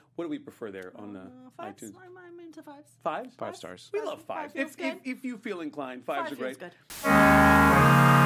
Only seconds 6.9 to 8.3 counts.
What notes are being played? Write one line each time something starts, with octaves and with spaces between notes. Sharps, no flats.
D#2 D#3 G#3 C#4
C#3 F3 A#3 D#4